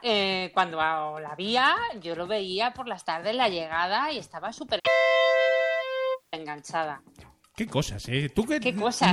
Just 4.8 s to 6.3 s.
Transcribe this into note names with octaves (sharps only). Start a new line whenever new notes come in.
C5 E5